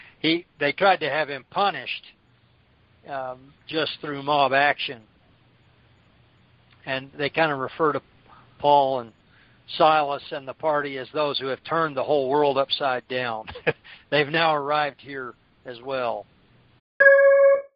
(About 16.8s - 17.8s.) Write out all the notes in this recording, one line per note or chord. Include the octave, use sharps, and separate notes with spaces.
C#5